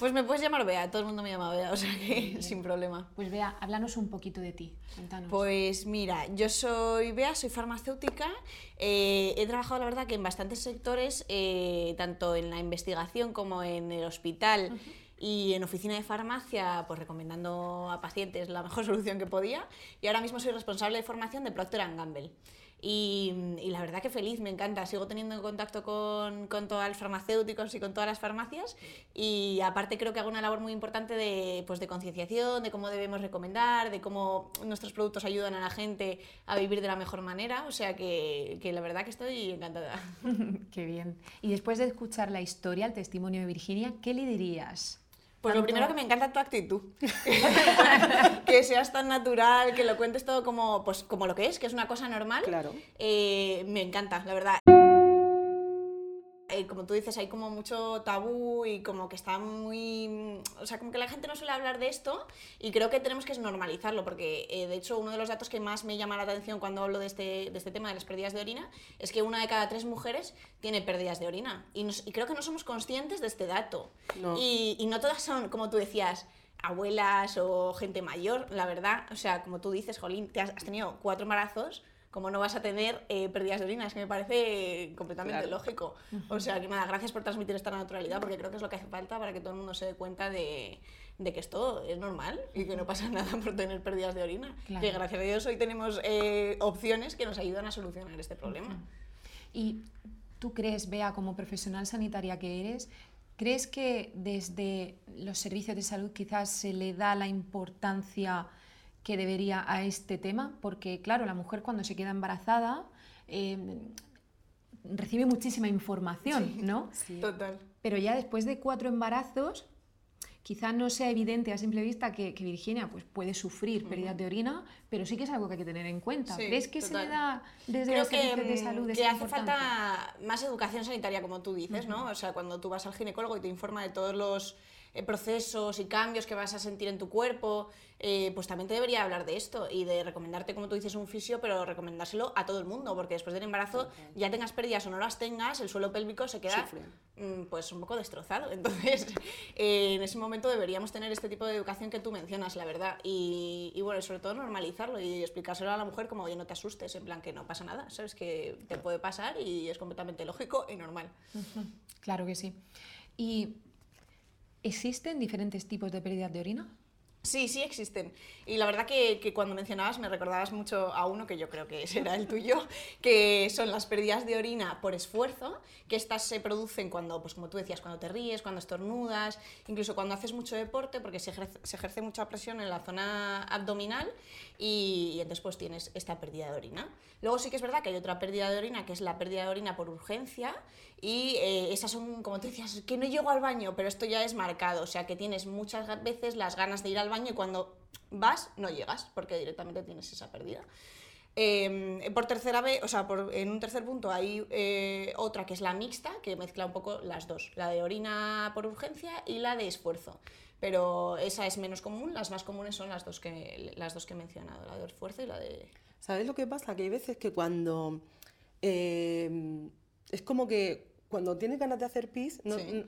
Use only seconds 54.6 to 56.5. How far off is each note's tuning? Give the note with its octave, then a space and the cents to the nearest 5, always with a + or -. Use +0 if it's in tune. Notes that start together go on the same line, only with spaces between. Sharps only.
F#4 -35